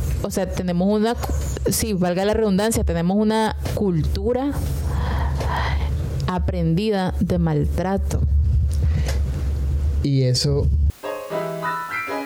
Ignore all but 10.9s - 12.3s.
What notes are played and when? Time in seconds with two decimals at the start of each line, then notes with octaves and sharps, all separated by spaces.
11.03 G#4 C5 C#5 D#5
11.30 E3 G#3 D#4 E4 G4 B4
11.62 B5 D#6 E6 F#6 A6 A#6
11.89 E6 F6 G6 B6 C7 D7
12.07 C#4 G#4 B4 D#5 G#5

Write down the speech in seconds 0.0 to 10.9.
o sea, tenemos una, sí, valga la redundancia, tenemos una cultura aprendida de maltrato. Y eso